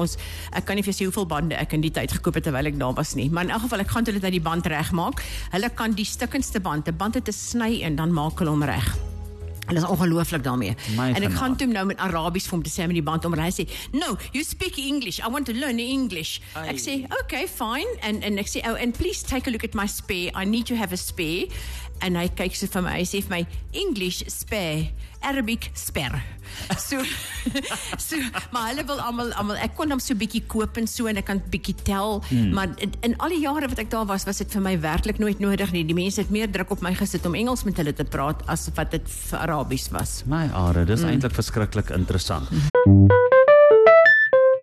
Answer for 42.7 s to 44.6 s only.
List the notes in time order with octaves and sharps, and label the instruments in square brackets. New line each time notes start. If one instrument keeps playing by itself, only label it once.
[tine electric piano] B4
G2
B4
C5
D5
A4
E5
A6
C5